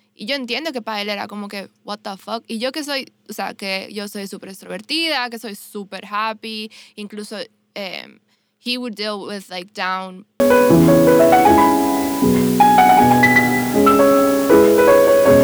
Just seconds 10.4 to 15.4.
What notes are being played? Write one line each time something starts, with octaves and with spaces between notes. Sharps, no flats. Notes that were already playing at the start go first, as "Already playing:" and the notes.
Already playing: G#3 B3 G#4 C#5
B4
C#3 E3 B3 E4
C#5
B4
E5
F#5
G#3 C#4 E4 G#5
B5
B2 F#3 B3 G#4
G#5
F#5
F#5
B2 B3 G#4 G#5
G#5
B6
B6
G#3 C#4 G#4
E6
C#5
G#3 E4 G#4 B4
B4
C#5
C#5
B2 G#3 C#4 C#5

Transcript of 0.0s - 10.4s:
Y yo entiendo que para él era como que, what the fuck. Y yo que soy, o sea, que yo soy súper extrovertida, que soy súper happy, incluso um, he would deal with like down